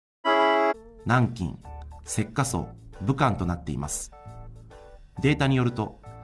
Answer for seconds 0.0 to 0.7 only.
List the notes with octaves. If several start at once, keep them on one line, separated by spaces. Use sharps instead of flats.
C#4 E4 G#4 B5
B5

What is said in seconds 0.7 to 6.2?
南京、浙江省、武漢となっています。データによると、